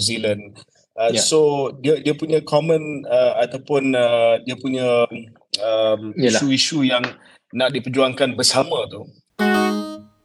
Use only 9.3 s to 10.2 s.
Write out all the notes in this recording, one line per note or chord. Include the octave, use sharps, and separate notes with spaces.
G#3 F#4
D#4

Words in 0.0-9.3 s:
Zealand. Uh, yeah. So dia dia punya common uh, ataupun uh, dia punya um, isu-isu yang nak diperjuangkan bersama tu